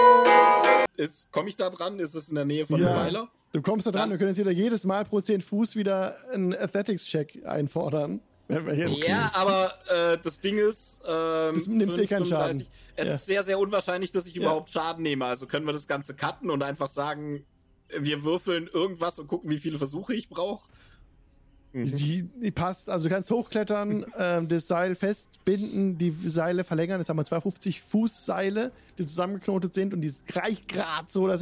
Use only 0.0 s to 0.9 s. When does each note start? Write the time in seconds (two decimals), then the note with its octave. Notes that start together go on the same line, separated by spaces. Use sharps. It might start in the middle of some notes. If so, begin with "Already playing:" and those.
Already playing: A#3 B4
0.25 F3 G#3 B3
0.64 B2 G#3 C4